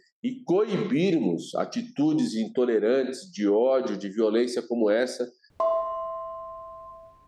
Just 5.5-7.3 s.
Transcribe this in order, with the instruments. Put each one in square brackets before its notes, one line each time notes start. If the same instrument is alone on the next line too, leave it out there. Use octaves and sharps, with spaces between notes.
[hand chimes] E5 C6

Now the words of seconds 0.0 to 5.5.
e coibirmos atitudes intolerantes, de ódio, de violência como essa,